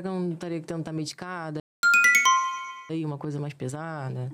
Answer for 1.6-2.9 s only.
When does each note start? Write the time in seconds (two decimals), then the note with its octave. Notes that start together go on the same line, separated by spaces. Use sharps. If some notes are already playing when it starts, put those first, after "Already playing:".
1.83 F6
1.94 D#7
2.04 B6
2.15 C#7
2.25 C6